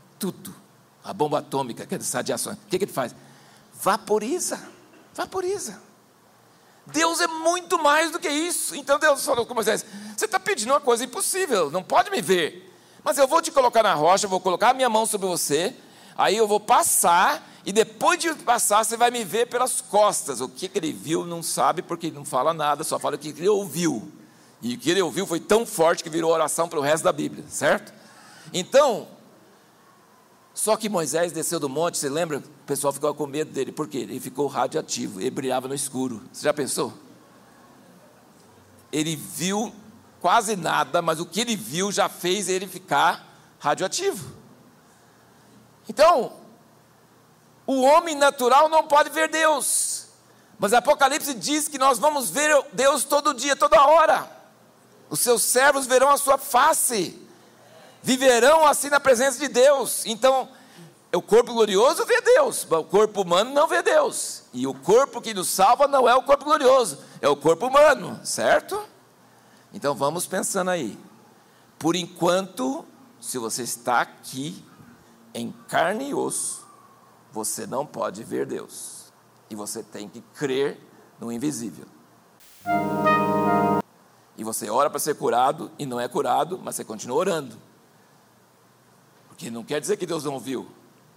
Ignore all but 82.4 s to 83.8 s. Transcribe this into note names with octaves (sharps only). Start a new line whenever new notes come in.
G2 D#3 G#3 D#4 F5
D#5
F5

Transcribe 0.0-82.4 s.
tudo. A bomba atômica, aquelas radiações. O que, que ele faz? Vaporiza, vaporiza. Deus é muito mais do que isso. Então Deus falou com Moisés: Você está pedindo uma coisa impossível, não pode me ver. Mas eu vou te colocar na rocha, vou colocar a minha mão sobre você, aí eu vou passar, e depois de passar, você vai me ver pelas costas. O que, que ele viu não sabe, porque ele não fala nada, só fala o que ele ouviu. E o que ele ouviu foi tão forte que virou oração para o resto da Bíblia, certo? Então, só que Moisés desceu do monte, você lembra? O pessoal ficava com medo dele, por quê? Ele ficou radioativo, ele brilhava no escuro. Você já pensou? Ele viu quase nada, mas o que ele viu já fez ele ficar radioativo. Então, o homem natural não pode ver Deus, mas Apocalipse diz que nós vamos ver Deus todo dia, toda hora. Os seus servos verão a sua face viverão assim na presença de Deus. Então, o corpo glorioso vê Deus, o corpo humano não vê Deus. E o corpo que nos salva não é o corpo glorioso, é o corpo humano, certo? Então vamos pensando aí. Por enquanto, se você está aqui em carne e osso, você não pode ver Deus. E você tem que crer no invisível.